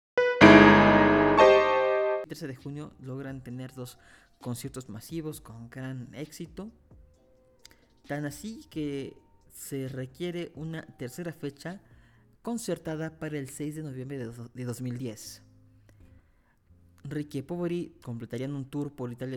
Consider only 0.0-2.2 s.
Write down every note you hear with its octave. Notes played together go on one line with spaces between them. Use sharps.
B4
G1 G#3 D#4 E4 D7
G4 C5 D#5 A5 C#6